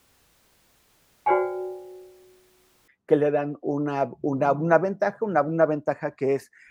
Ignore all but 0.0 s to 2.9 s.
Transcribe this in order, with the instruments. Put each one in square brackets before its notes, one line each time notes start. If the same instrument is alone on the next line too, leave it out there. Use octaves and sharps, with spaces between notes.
[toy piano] F#4 B4 C5 D5 G5 G#5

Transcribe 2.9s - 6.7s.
que le dan una, una, una ventaja, una, una, ventaja que es,